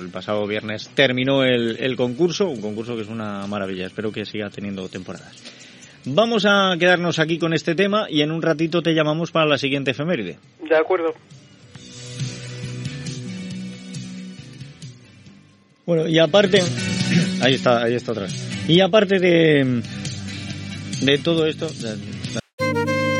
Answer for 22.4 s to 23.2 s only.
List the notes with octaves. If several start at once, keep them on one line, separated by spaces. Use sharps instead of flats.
G#2 D#3 A#3 D4 C5
A#4
C5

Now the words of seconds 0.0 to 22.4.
el pasado viernes terminó el, el concurso, un concurso que es una maravilla. Espero que siga teniendo temporadas. Vamos a quedarnos aquí con este tema y en un ratito te llamamos para la siguiente efeméride. De acuerdo. Bueno, y aparte, ahí está, ahí está atrás. Y aparte de, de todo esto, me